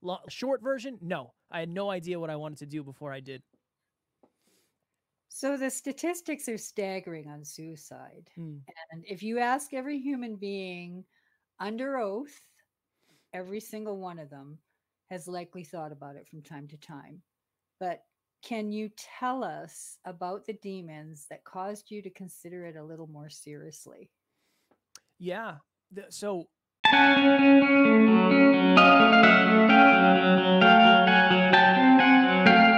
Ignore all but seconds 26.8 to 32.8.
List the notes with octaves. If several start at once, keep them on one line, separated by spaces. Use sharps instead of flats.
A5
C#4 F#5 G#5
C#4
C#4
C#4
A3
F#3
C#4
F#3
C#4 D#5 F5
A3
F5
F#3 E5 F#5
A3
C#4 F5 G5
F#3
F#3
F#3
A3 F5 G5
F#3
F#3 F#5 G#5
F#3
F#3 G5 A5
C4
C4 F#5 G#5
F#3
A3 F5 G5